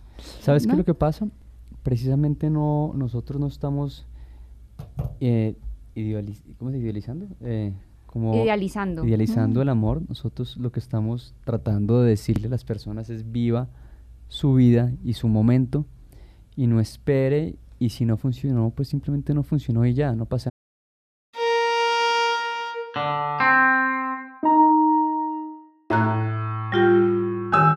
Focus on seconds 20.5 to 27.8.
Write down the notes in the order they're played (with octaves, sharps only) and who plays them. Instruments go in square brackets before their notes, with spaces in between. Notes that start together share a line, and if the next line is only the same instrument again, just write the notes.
[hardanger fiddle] A#4
[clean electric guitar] D3
C4
[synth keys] D#4 A#5
[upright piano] A2 [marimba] E5 A#5 F#6
[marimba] G3 F4 G4
[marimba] D#3 G4 [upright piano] G#5 E6